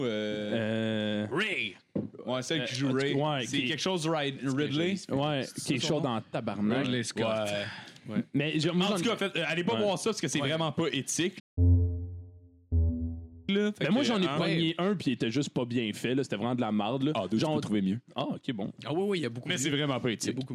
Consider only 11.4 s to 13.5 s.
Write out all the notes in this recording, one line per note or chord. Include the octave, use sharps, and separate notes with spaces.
F2
E2